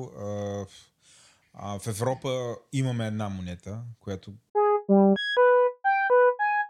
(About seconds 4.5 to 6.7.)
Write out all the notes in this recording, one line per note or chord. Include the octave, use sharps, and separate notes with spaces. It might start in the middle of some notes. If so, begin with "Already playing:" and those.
G#4
G3
G#6
B4
G5
B4
G#5